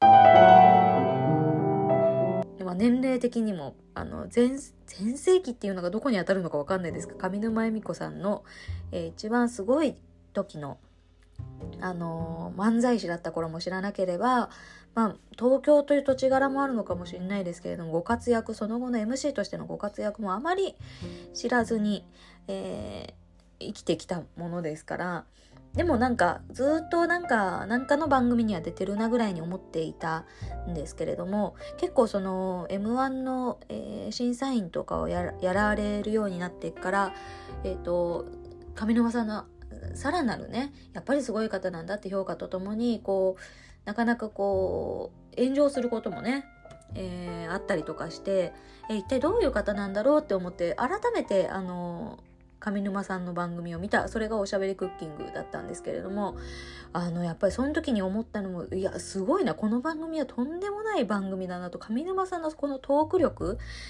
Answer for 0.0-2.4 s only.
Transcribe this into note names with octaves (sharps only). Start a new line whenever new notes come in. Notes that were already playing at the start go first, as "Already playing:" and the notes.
A2 G5
F#5
E5
F#3 F#5
F#5
A3
C3
D#3
G3
C3 E5
F#3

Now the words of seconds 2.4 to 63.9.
年齢的にも、あの、前、前世紀っていうのがどこに当たるのかわかんないですが、上沼恵美子さんの、えー、一番すごい時のあの漫才師だった頃も知らなければ、まあ、東京という土地柄もあるのかもしれないですけれども、ご活躍、その後の MC としてのご活躍もあまり 知らずに、えー、生きてきたものですから、でもなんか、ずっとなんか、なんかの番組には出てるなぐらいに思っていた んですけれども、結構その M1 の、えー、審査員とかをやられるようになってから、えっ、ー、と、上沼さんのさらなるね、やっぱりすごい方なんだって評価とともに、こう、なかなかこう、炎上することもね、えー、あったりとかして、えー、一体どういう方なんだろうって思って、改めて、あの上沼さんの番組を見た、それがおしゃべりクッキングだったんですけれども、あの、やっぱりその時に思ったのも、いや、すごいな、この番組はとんでもない番組だなと、上沼さんのこのトーク力